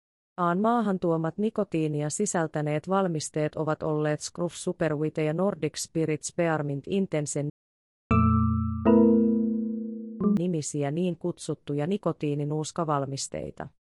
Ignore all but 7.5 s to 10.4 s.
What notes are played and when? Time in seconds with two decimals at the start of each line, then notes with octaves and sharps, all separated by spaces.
8.11 F2 A#2 A3 D6 E6
8.86 A3 B3 E4 A#4 B4
10.21 F#3 G#3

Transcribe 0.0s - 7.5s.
Aan maahan tuomat nikotiinia sisältäneet valmisteet ovat olleet Scruff Superwite ja Nordic Spirit Spearmint Intensen